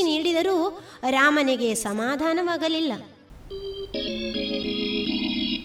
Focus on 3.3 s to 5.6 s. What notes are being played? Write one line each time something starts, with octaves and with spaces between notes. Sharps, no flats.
G4
A#3 C4 E4 G#4 C#5 D#5
A3 F4 C#5
G#3 A#3 C4 D#4 G#4 C#5
G#3 A#3 C4 E4 G#4
G#3 A#3 B3 C#4 D#4 E4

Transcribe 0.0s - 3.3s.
ನೀಡಿದರೂ ರಾಮನಿಗೆ ಸಮಾಧಾನವಾಗಲಿಲ್ಲ.